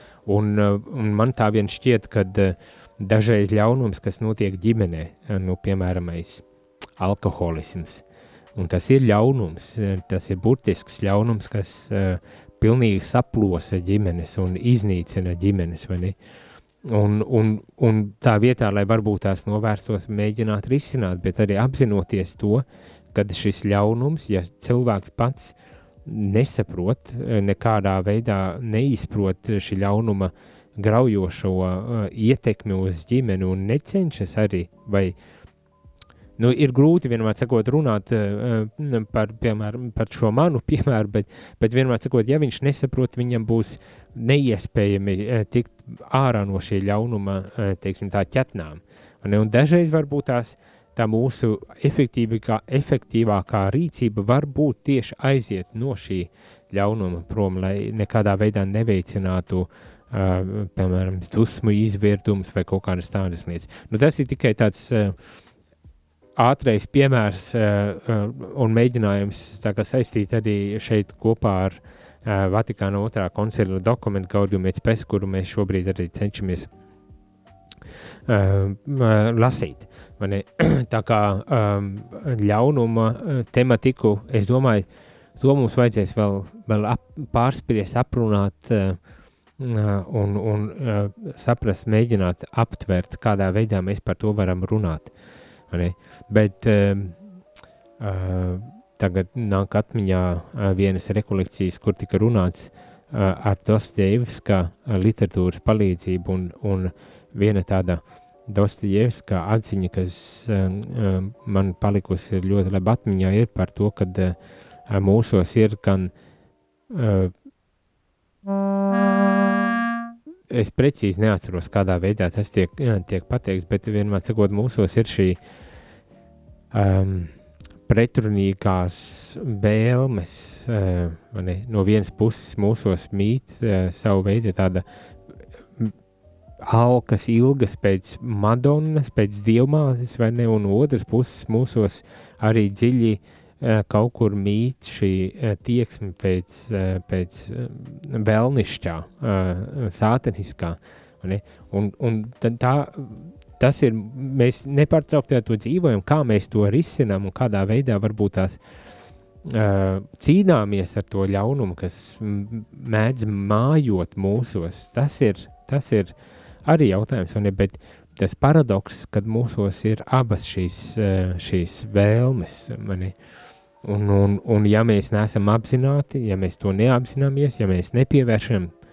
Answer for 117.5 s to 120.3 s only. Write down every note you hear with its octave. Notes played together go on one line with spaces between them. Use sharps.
G3
A#3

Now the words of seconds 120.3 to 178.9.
es precīzi neatceros, kādā veidā tas tiek, tiek pateikts, bet vienmēr sakot, mūsos ir šī um, pretrunīgās vēlmes, uh, ne, no vienas puses mūsos mīt uh, savu veidu tāda alkas ilgas pēc Madonas, pēc dievmātes, vai ne, un otras puses mūsos arī dziļi uh, kaut kur mīt šī tieksme pēc, pēc vēlnišķā, sāteniskā, un, un tā, tas ir, mēs nepārtraukti to dzīvojam, kā mēs to risinām un kādā veidā varbūt tās uh, cīnāmies ar to ļaunumu, kas mēdz mājot mūsos, tas ir, tas ir uh, arī jautājums, ne, bet tas paradoks, kad mūsos ir abas šīs, eh, šīs vēlmes, mani, un, un, un ja mēs neesam apzināti, ja mēs to neapzināmies, ja mēs nepievēršam